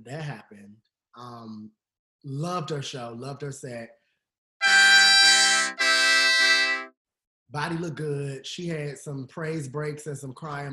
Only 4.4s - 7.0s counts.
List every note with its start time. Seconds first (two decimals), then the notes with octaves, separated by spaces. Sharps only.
4.63 G3 B3 F#4 E5 G5
5.22 G3 C4 E4 G4
5.79 C4 E4 G4 C5 E5
6.37 C4 E4 G4